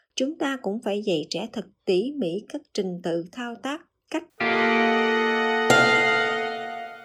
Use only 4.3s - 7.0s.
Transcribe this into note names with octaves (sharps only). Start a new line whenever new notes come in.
A#3 F4 G4 A4 D#5 F#5
F5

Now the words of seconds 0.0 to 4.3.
chúng ta cũng phải dạy trẻ thật tỉ mỉ các trình tự thao tác, cách